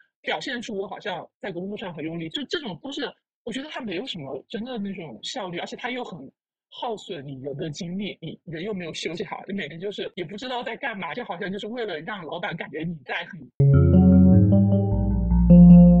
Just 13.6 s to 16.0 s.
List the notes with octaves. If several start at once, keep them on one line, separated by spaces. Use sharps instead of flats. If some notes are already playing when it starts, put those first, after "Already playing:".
Already playing: C#3
F2
F#3
F2
G#2
G3
G3
A#1
A#1
A#1
F3
F3